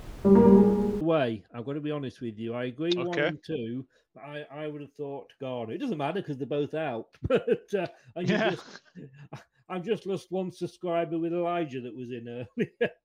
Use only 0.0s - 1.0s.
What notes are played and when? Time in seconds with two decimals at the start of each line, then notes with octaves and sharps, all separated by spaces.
0.25 G3
0.35 A#3
0.45 G3
0.56 G#3